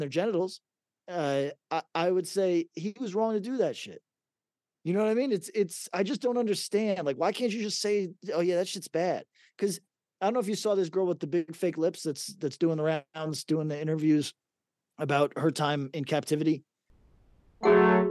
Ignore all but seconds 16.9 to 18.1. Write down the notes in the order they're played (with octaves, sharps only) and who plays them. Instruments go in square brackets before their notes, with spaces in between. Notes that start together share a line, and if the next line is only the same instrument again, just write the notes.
[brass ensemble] F#3 A3 [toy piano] F#4 G#4 F#5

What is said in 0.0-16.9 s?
their genitals, uh, I, I would say he was wrong to do that shit. You know what I mean? It's it's I just don't understand. Like, why can't you just say, "Oh yeah, that shit's bad"? Because I don't know if you saw this girl with the big fake lips that's that's doing the rounds, doing the interviews about her time in captivity